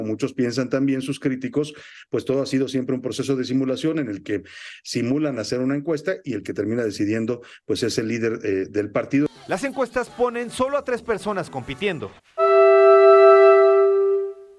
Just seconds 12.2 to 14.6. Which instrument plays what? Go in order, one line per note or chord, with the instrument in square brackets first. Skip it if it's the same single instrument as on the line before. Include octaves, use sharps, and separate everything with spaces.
[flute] G4 [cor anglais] E5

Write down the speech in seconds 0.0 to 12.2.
muchos piensan también sus críticos, pues todo ha sido siempre un proceso de simulación en el que simulan hacer una encuesta y el que termina decidiendo, pues es el líder eh, del partido. Las encuestas ponen solo a tres personas compitiendo.